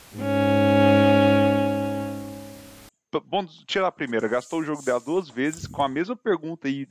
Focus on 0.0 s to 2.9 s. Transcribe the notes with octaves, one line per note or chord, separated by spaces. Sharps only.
G#2 C#4